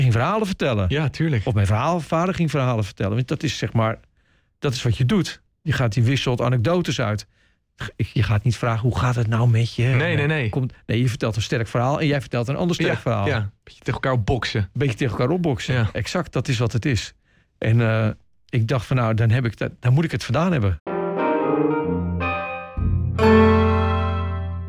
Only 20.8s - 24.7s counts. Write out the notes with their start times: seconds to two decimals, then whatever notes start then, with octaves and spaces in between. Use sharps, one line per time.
20.87 F3 G3
21.17 C4 D4 D#4 G4 A#4 C5
21.42 D3 D#3 G#4
21.71 A#4
21.84 F2
22.20 C5 D5 G5 D#6
22.77 F2 B2
23.19 G3 A3 E5 A5 C6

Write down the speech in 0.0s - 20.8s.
ging verhalen vertellen. Ja, tuurlijk. Of mijn verhaal, vader ging verhalen vertellen. Want dat is zeg maar, dat is wat je doet. Je gaat die wisselt anekdotes uit. Je gaat niet vragen, hoe gaat het nou met je? Nee, nee, nee. Komt, nee, je vertelt een sterk verhaal en jij vertelt een ander sterk ja, verhaal. Ja, beetje tegen elkaar op boksen. Een beetje tegen elkaar opboksen. Ja. Exact, dat is wat het is. En eh, ik dacht van nou, dan, heb ik dat, dan moet ik het gedaan hebben.